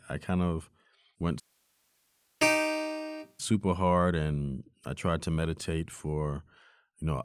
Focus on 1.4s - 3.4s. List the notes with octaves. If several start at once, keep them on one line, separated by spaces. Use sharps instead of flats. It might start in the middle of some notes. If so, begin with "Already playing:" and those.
D#4 G4